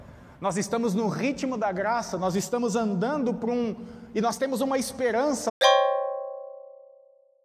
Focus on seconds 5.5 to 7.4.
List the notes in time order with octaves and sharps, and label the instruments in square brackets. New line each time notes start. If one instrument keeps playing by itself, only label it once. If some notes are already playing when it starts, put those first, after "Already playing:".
[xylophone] C5 C#5 D#5 G5 C6 C#6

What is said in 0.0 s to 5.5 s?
nós estamos no ritmo da graça, nós estamos andando para um e nós temos uma esperança,